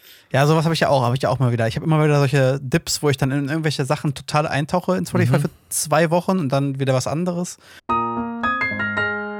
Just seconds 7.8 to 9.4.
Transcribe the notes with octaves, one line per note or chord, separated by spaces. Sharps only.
A#2 A#5 D#6
A#3
C4 D#6 G#6
G#6 C7
G#2
F6 A#6
G#3 F6 A#6